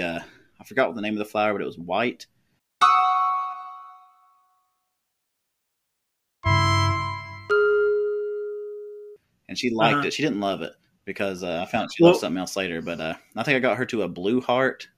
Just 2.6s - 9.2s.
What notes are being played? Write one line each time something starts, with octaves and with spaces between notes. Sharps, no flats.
F#5 C#6 D#6 E6
G2 C#3 E4 C6
G#4 F6